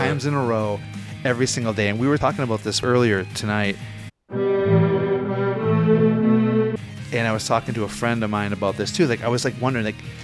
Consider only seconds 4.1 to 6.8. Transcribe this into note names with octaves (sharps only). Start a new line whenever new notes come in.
B2 G3
A2 E3
B2
B2 G3
A2 E3 A3
B2
B2 A3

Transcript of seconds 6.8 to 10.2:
and I was talking to a friend of mine about this too. Like I was like wondering, like